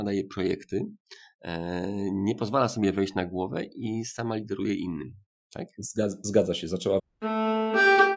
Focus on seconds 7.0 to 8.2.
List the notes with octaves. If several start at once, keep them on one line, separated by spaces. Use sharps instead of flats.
A3
G4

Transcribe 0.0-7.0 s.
daje projekty, e, nie pozwala sobie wejść na głowę i sama lideruje innym. Tak? Zgadza, się, zaczęła